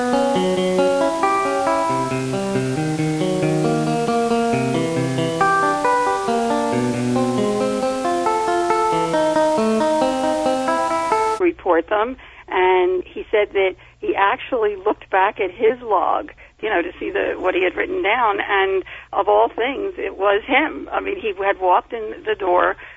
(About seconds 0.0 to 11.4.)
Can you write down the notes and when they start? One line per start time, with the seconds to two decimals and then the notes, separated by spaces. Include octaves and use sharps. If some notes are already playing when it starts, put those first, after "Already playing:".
Already playing: B3
0.13 C#4
0.36 F#3
0.57 F#3
0.79 C#4
1.01 E4
1.23 G4
1.45 C#4
1.67 E4
1.90 C3
2.11 C3
2.33 G3
2.55 C3
2.77 D#3
2.99 D#3
3.21 F#3
3.43 D#3
3.64 A#3
3.87 A#3
4.08 A#3
4.31 A#3
4.53 C3
4.74 E3
4.96 C3
5.18 E3
5.41 G4
5.63 D4
5.85 B4
6.07 G4
6.28 A#3
6.50 D4
6.73 B2
6.94 B2
7.16 C4
7.38 G#3
7.61 C4
7.83 C4
8.05 F4
8.26 A4
8.48 F4
8.70 A4
8.92 E3
9.14 D#4
9.36 D#4
9.58 A3
9.80 D#4
10.02 C4
10.23 D#4
10.46 C4
10.68 E4
10.91 E4
11.12 A4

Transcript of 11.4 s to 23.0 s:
report them, and he said that he actually looked back at his log you know, to see the what he had written down. And of all things, it was him. I mean, he had walked in the door